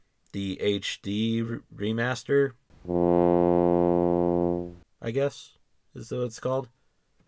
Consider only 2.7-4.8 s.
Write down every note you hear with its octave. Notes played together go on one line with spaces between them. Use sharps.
F2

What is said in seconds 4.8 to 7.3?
I guess is what it's called,